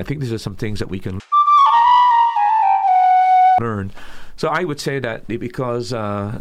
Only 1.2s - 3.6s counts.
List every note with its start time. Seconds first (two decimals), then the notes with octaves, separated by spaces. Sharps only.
1.32 D6
1.46 D6
1.58 C#6
1.66 A5
1.72 A#5
1.84 B5
2.11 A#5
2.36 G#5
2.49 A5
2.63 G5
2.82 G5
2.88 F#5